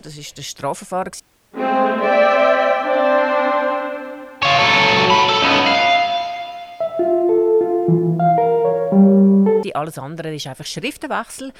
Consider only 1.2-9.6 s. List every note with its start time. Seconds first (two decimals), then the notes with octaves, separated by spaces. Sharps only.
1.53 G#3 A3 C4 G#4
2.01 C4 D5 E5 G5
2.83 C4 D4 C5
4.43 F4 C#5
4.59 F#3 A4
5.10 F#3 B5
5.29 A4
5.41 C#2 B3
5.67 F5
6.80 E5
6.99 F4
7.29 A4
7.61 F4
7.88 E3
8.20 F5
8.38 A#4
8.65 C#5
8.92 G3
9.46 A4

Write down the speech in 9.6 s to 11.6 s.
Alles andere ist einfach Schriftenwechsel.